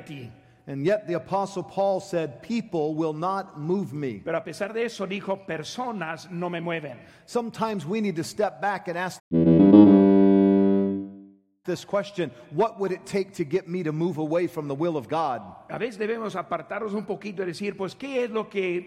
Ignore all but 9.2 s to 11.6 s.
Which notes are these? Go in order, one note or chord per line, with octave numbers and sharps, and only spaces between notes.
E2
E2
G2
G#2
G2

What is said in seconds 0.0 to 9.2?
ti. And yet the Apostle Paul said, People will not move me. Pero a pesar de eso dijo, personas no me mueven. Sometimes we need to step back and ask